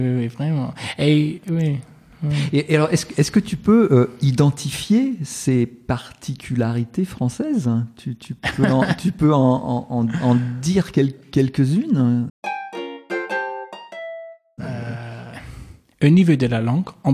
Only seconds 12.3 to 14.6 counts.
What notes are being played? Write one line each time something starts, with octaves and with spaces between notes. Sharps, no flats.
G5 G#5
C#4 F4 A#4
F4 A4 C5 G5
G4 C5 A5
A#5
E5